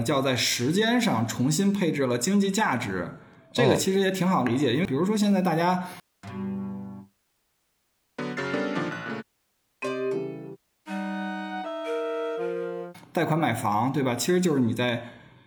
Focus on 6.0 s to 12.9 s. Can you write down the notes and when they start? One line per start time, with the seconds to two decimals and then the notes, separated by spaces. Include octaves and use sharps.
6.23 G2 B2
8.18 D3 F#3 B3
8.37 F#2 C#3 F#3 F6 A6 C7
8.53 G3 B3 C#4 D4 A4 A#4
8.75 A#2 D3 D#3 F3 D4
8.91 A1 F#6
9.06 A#2 C#3 A3
9.82 C3 G4 D5 D#5 C6 D#7
10.11 C#3 E3 G3 A4
10.87 G3 D#4 F#5
11.63 D#4 E5
11.86 A#4
12.37 F3